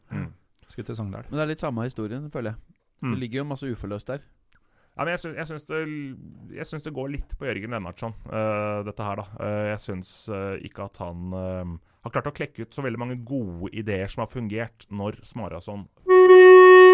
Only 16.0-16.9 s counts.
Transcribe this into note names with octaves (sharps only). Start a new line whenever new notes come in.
F#4
F#4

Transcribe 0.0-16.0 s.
Mm. Skulle til Sogndal. Men det er litt samme historien, føler jeg. Mm. Det ligger jo masse uforløst der. Ja, men jeg, syns, jeg, syns det, jeg syns det går litt på Jørgen Lennartson, uh, dette her, da. Uh, jeg syns ikke at han har klart å klekke ut så veldig mange gode ideer som har fungert når Smarason